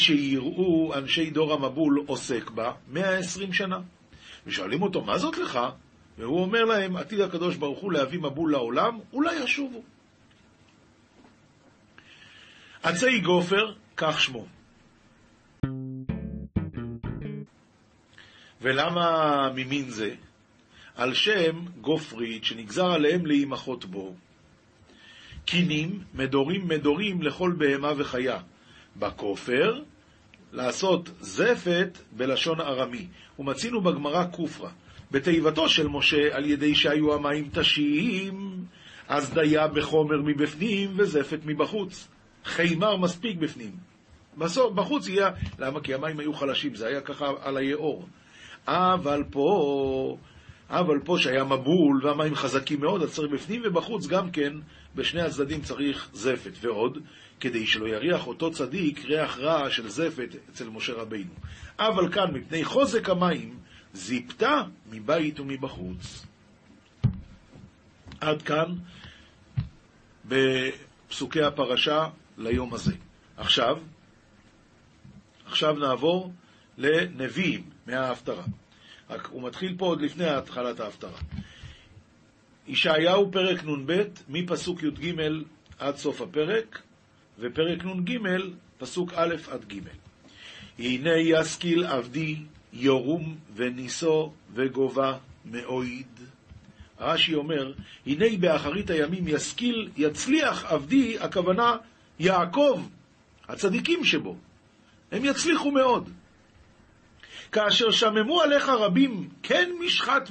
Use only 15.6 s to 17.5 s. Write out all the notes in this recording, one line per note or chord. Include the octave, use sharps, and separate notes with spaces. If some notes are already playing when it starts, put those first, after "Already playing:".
C3
C#2 F3 F#3 A3
F#2 D#3 F3 G3
D2 A#2
D1 A1 B2
D3 G#3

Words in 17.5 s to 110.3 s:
ולמה ממין זה? על שם גופרית שנגזר עליהם להימחות בו. קינים, מדורים מדורים לכל בהמה וחיה. בכופר, לעשות זפת בלשון ארמי. ומצינו בגמרא כופרה. בתיבתו של משה, על ידי שהיו המים תשיים, אז דיה בחומר מבפנים וזפת מבחוץ. חימר מספיק בפנים. בסוף, בחוץ יהיה, למה? כי המים היו חלשים, זה היה ככה על היאור. אבל פה אבל פה שהיה מבול והמים חזקים מאוד, אז צריך בפנים ובחוץ גם כן, בשני הצדדים צריך זפת. ועוד, כדי שלא יריח אותו צדיק ריח רע של זפת אצל משה רבינו. אבל כאן, מפני חוזק המים, זיפתה מבית ומבחוץ. עד כאן בפסוקי הפרשה ליום הזה. עכשיו, עכשיו נעבור לנביאים מההפטרה. רק הוא מתחיל פה עוד לפני התחלת ההפטרה. ישעיהו פרק נ"ב, מפסוק י"ג עד סוף הפרק, ופרק נ"ג, פסוק א' עד ג'. הנה ישכיל עבדי יורום וניסו וגובה מאויד. רש"י אומר, הנה באחרית הימים ישכיל, יצליח עבדי, הכוונה יעקב, הצדיקים שבו. הם יצליחו מאוד. כאשר שממו עליך רבים, כן משחת